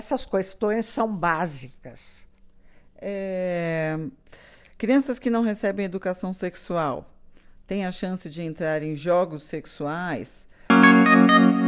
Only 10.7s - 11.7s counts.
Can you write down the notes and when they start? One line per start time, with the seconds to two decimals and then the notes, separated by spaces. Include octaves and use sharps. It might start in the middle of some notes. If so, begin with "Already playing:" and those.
Already playing: F#3 A#3 C#4
10.83 C#5
11.06 D#5
11.29 D#5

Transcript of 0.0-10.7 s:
Essas questões são básicas. É, crianças que não recebem educação sexual têm a chance de entrar em jogos sexuais